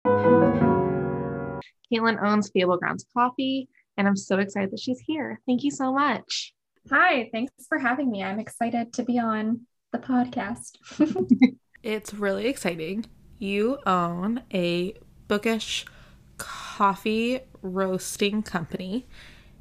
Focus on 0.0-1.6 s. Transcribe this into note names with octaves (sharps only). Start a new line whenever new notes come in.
G#2 B4
E3 B3 B4
D#2 C#5
C#3 F#3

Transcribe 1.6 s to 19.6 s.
Katelyn owns Fable Grounds Coffee, and I'm so excited that she's here. Thank you so much. Hi, thanks for having me. I'm excited to be on the podcast. it's really exciting. You own a bookish coffee roasting company.